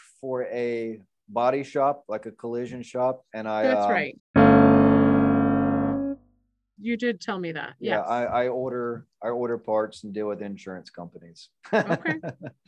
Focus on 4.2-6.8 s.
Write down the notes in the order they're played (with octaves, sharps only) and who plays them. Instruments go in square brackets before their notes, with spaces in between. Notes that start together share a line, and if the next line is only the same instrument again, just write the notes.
[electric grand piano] G1 A3 F5 [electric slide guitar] C#4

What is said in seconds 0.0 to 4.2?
for a body shop, like a collision shop, and I. That's uh, right.